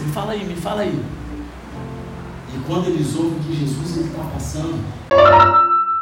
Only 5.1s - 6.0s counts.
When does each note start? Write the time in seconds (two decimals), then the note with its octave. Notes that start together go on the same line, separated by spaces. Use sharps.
5.11 C#5
5.18 D5
5.25 E6
5.33 A#5
5.40 E6